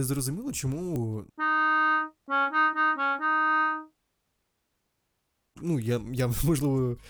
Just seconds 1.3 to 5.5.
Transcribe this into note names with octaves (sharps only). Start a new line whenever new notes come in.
D#4
C#4
D#4
D#4
C#4
D#4